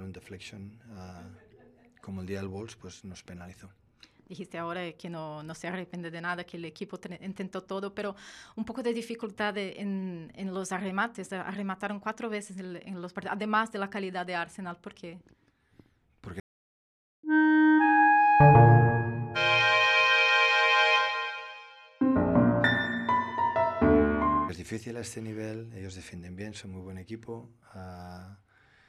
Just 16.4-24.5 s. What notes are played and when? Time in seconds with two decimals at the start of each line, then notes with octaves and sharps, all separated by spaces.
17.26 D#4
17.80 G#5
18.40 D3
18.55 A#2
19.35 A#4 C5 D#5 G#5 C6
22.01 C4
22.16 A#1
22.35 A#2
22.64 A6
23.09 B5
23.38 A#5
23.56 E5
23.81 D2
24.22 C6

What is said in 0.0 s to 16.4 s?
un deflection, uh, como el día del Wolves, pues nos penalizó. Dijiste ahora que no, no, se arrepende de nada, que el equipo intentó todo, pero un poco de dificultad en, en los arremates. Arremataron cuatro veces en, en, los partidos, además de la calidad de Arsenal. ¿Por qué? Porque